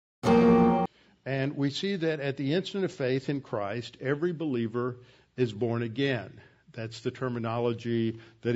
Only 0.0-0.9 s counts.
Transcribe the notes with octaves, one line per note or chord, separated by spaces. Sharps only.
E2 C#3 F3 F#3 A#3 G5